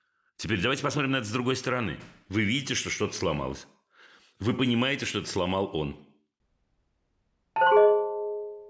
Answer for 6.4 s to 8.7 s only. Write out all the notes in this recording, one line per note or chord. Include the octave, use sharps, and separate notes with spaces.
A5
C5
C6
G#4
D#5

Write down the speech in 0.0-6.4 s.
Теперь давайте посмотрим на это с другой стороны. Вы видите, что что-то сломалось. Вы понимаете, что это сломал он.